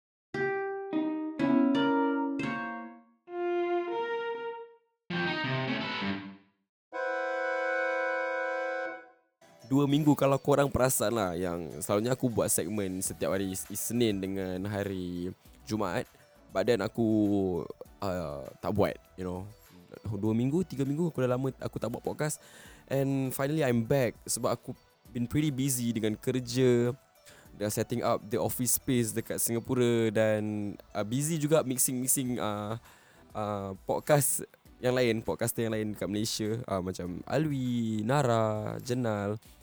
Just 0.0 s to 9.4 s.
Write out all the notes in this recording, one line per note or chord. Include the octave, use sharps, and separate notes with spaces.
G4
D#4
B3 C#4 E4
A#4 D5
A#3 C5 C#5
F4
A#4
F3 G5
D#4
C3
A3 C#4
A4 B4
G2
E4 B4 C5 F#5